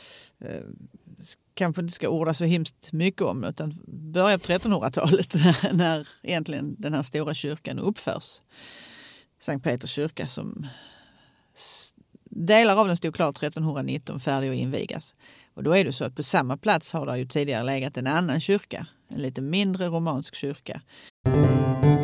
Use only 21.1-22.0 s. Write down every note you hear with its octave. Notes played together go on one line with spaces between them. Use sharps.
C3
D3
C3
D3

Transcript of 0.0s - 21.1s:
eh, kanske inte ska orda så hemskt mycket om utan börja på 1300-talet när, när egentligen den här stora kyrkan uppförs. Sankt Peters kyrka som delar av den stod klar 1319 färdig att invigas. Och då är det så att på samma plats har det ju tidigare legat en annan kyrka, en lite mindre romansk kyrka